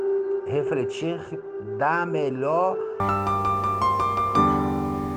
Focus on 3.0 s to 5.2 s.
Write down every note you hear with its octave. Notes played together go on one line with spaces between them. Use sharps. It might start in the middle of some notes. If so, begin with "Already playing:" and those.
Already playing: G2 G3 D6
E6
D6
D6
D6
C6
D6
D6
E2 D3 G3 D6